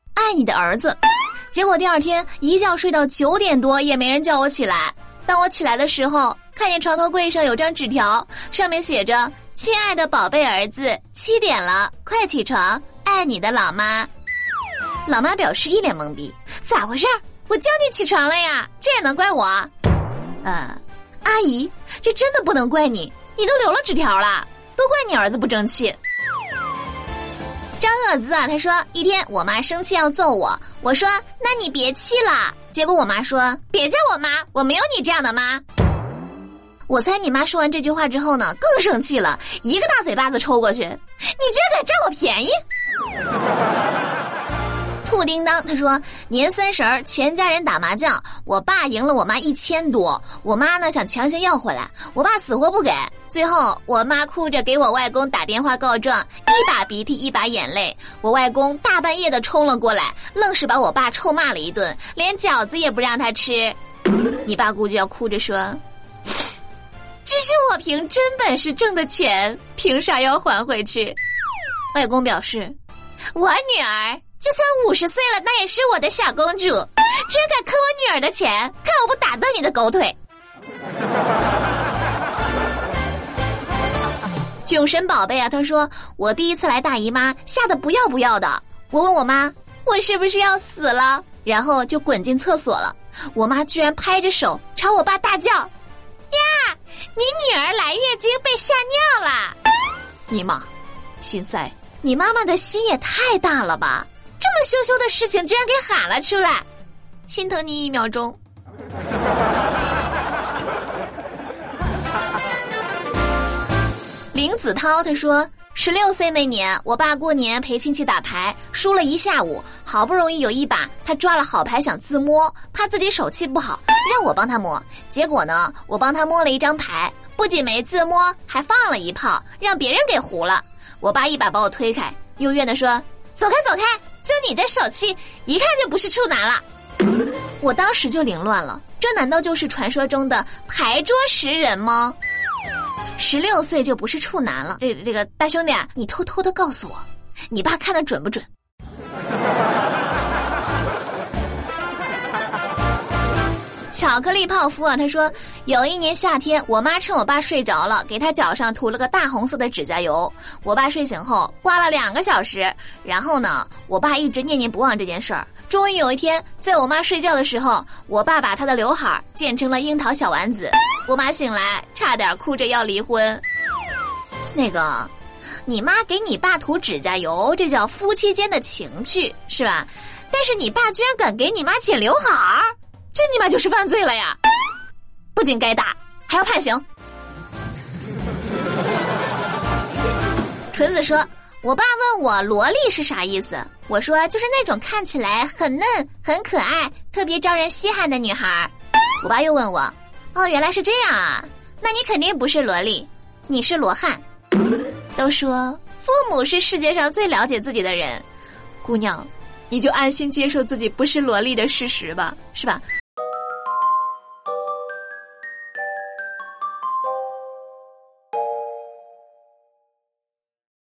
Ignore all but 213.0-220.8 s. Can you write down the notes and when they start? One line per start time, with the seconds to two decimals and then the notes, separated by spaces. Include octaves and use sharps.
213.17 B4 D#5 F#5 D#6
213.33 E6
213.50 F6
213.66 C6
213.82 C6
214.46 B4 D5 G5 D6
214.68 D6
214.89 G6
215.11 G#6
215.43 A#6
215.75 B4 D5 G5 A6
215.97 G#6
216.19 G6
216.40 C#6
216.62 D6
216.83 C6
217.04 C5 D#5 G5
218.33 A#4 D5 F5 G#5